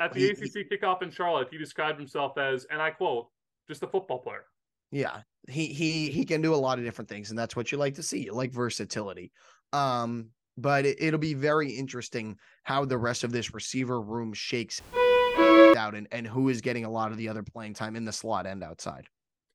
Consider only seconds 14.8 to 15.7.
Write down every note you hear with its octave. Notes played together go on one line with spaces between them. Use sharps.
B4
E4 C#5